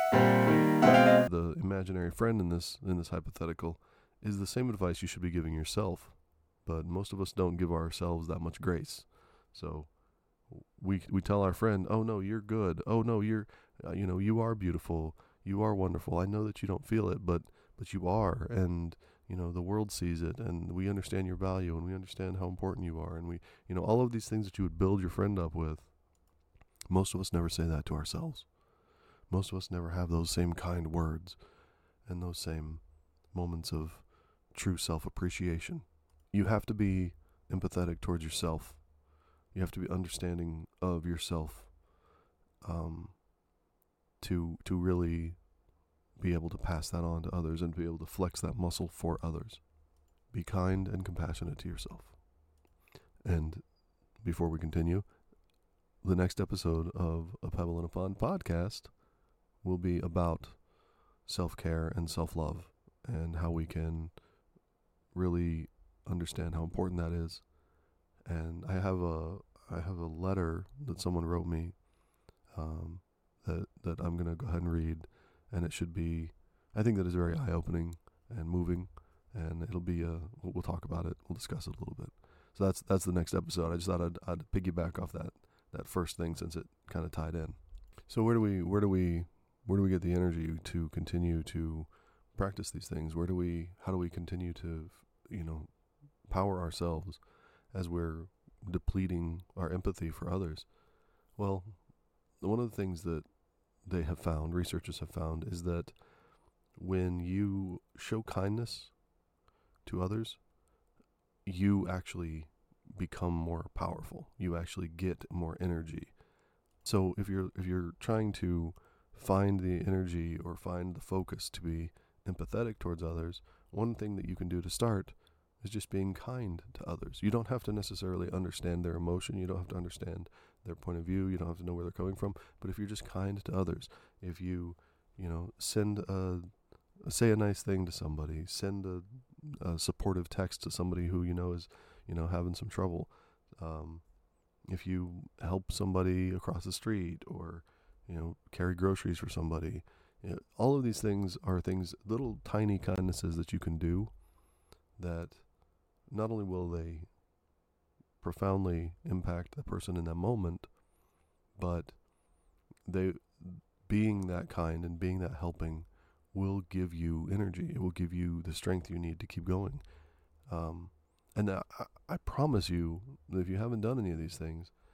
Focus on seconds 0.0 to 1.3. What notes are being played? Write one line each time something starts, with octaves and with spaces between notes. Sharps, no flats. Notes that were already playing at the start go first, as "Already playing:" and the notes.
Already playing: E5 F#5
A#2 G3 C4
D#3 G3 A#3
B2 G#3 C4 E5 F#5
F5 G5
D#5 F5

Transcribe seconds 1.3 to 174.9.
the imaginary friend in this in this hypothetical is the same advice you should be giving yourself. But most of us don't give ourselves that much grace. So we we tell our friend, "Oh no, you're good. Oh no, you're uh, you know, you are beautiful. You are wonderful. I know that you don't feel it, but but you are and you know the world sees it and we understand your value and we understand how important you are and we you know all of these things that you would build your friend up with Most of us never say that to ourselves. Most of us never have those same kind words and those same moments of true self appreciation. You have to be empathetic towards yourself. You have to be understanding of yourself um, to to really be able to pass that on to others and be able to flex that muscle for others. Be kind and compassionate to yourself. And before we continue, the next episode of A Pebble in a Pond podcast will be about self care and self love and how we can really understand how important that is. And I have a I have a letter that someone wrote me um, that that I'm gonna go ahead and read, and it should be I think that is very eye opening and moving, and it'll be a we'll talk about it. We'll discuss it a little bit. So that's that's the next episode. I just thought I'd, I'd piggyback off that that first thing since it kind of tied in. So where do we where do we where do we get the energy to continue to practice these things? Where do we how do we continue to you know power ourselves as we're depleting our empathy for others? Well, one of the things that they have found, researchers have found, is that when you show kindness to others, you actually become more powerful. You actually get more energy. So if you're if you're trying to find the energy or find the focus to be empathetic towards others, one thing that you can do to start is just being kind to others. You don't have to necessarily understand their emotion, you don't have to understand their point of view, you don't have to know where they're coming from, but if you're just kind to others, if you, you know, send a say a nice thing to somebody, send a, a supportive text to somebody who you know is, you know, having some trouble. Um, if you help somebody across the street or, you know, carry groceries for somebody, you know, all of these things are things, little tiny kindnesses that you can do that not only will they profoundly impact the person in that moment, but they being that kind and being that helping will give you energy. It will give you the strength you need to keep going. Um, and I, I promise you if you haven't done any of these things,